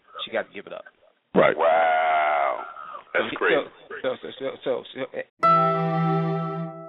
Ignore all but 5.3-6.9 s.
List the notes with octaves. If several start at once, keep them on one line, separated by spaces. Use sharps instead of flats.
E3 G4 E5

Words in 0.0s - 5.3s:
she got to give it up. Right. Wow, that's so, crazy. So, so, so, so, so,